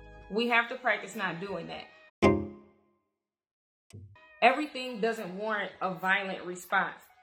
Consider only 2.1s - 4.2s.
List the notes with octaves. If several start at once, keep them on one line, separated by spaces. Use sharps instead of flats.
F2 C#3 G#3 D#4 G4 C6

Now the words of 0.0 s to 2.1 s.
We have to practice not doing that.